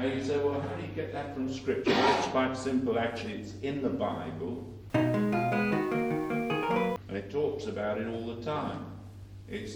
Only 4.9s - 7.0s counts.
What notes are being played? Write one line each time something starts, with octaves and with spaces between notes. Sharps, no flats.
B2 D#4
G#3
B2 F4
G#3 B3
D#3 F#4
A#3
D#3
A#3
D#3 G#4
A#4
F#3 A#3
B4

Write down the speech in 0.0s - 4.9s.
you say, well, how do you get that from Scripture? It's quite simple, actually. It's in the Bible.